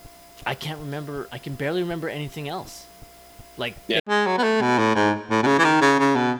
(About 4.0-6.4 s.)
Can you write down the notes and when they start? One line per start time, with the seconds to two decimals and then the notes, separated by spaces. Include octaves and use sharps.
4.09 G#3
4.27 F#3
4.38 B3
4.43 A3
4.61 B2
4.78 A2
4.95 G#2
5.30 A2
5.43 B2
5.47 C#3
5.59 E3
5.65 D#3
5.81 C#3
5.99 C#3
6.16 B2